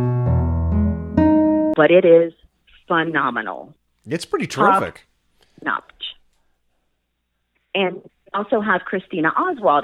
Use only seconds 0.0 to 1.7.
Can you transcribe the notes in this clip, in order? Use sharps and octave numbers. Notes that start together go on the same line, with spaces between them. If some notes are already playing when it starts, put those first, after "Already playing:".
Already playing: B2
E2
G#3
D#4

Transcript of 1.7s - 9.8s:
but it is phenomenal. It's pretty terrific. Notch. And also have Christina Oswald.